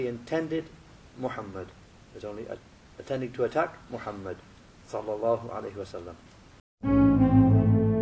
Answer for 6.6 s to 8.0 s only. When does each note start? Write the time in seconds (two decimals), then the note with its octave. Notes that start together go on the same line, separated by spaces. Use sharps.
6.84 A1 G#2 C#4
7.18 C4
7.52 A3